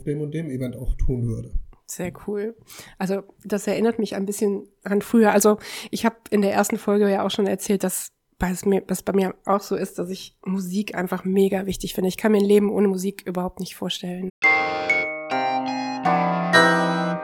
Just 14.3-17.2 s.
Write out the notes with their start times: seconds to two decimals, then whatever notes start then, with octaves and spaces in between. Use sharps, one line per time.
14.44 D#3 A4 C5 C7
14.90 C#7
15.31 C3 F5 G5
15.68 G#5
16.05 D#3 F3 D4 E4 F#5
16.53 C4 D#4 E4 G4 B4 E5 A#6